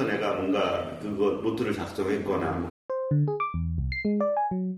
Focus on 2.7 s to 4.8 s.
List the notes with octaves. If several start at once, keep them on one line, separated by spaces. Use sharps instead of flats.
C5
D3
G#4
D6
E2
C2
C7
G#3
D5
G#5
F#3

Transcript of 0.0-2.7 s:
내가 뭔가 그거 노트를 작성했거나 뭐